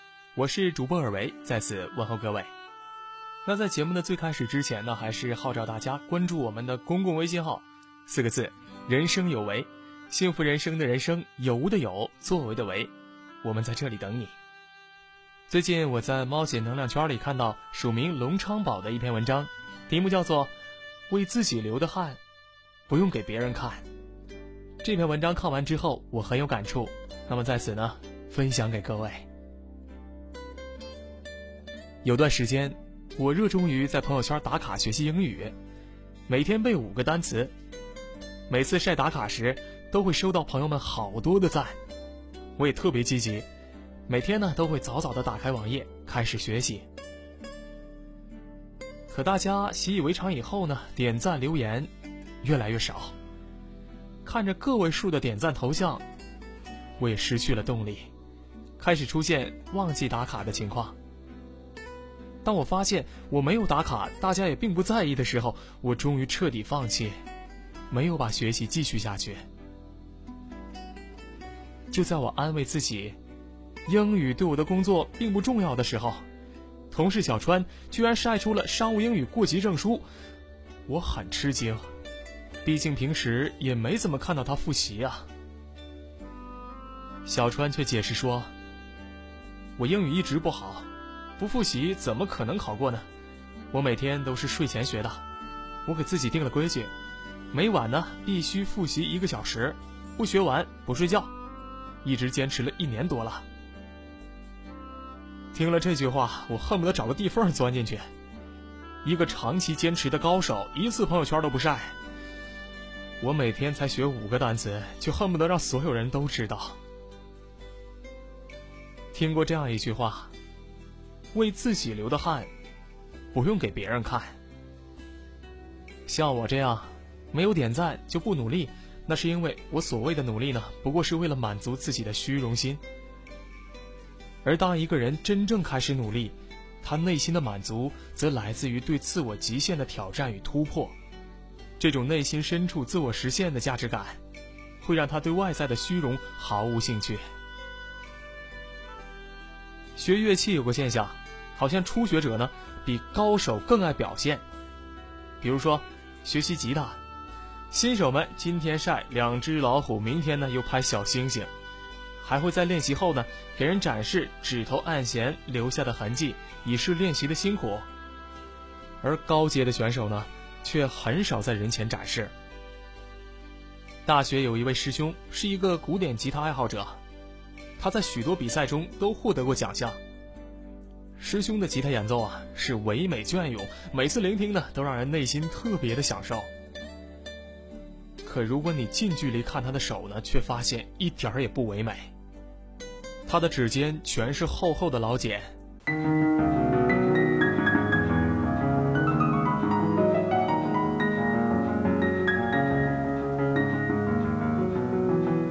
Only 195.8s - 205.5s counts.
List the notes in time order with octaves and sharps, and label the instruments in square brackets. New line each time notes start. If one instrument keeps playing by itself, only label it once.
[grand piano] D#3 B6
D#3
D#3
C#2
B2
B2
F#3 B6
D#3
A#6
F#3
G#2 G#6
G#2
G#6
G#2
E2 G#6
E2
E2
C#2
C#3
C#2
D#3 F#6
D#2 E6
D#6
G#3 C#6
G#3 B5
G#2
A#5
E3
F#3 D#5
F#3 E5
A#2 F#5
D#3 A#5
G#3
B5
D#2
G#3 A#6
A#2
A#2
F#2
G#3
F#2
F#3 A#6
F#3
G#6
A#2
C#3 A#6
C#2
C#3
C#3
C#3
C#3
G#2 A#6
G#3
G#2
D#2
D#2
D#2
F#3
B2
F#3
E3
E3